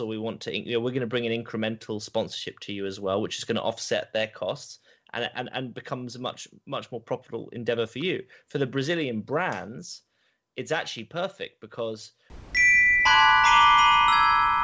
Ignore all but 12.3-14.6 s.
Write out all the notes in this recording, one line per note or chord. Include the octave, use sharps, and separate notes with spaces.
B6 D7
A5 B5 C6 D6 F#6 G#6
A#5 B5 D6 C7 D#7 G7
B5 D#7
E6 G#6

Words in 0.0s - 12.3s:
or we want to, you know, we're going to bring an incremental sponsorship to you as well, which is going to offset their costs and, and, and becomes a much, much more profitable endeavor for you. For the Brazilian brands, it's actually perfect because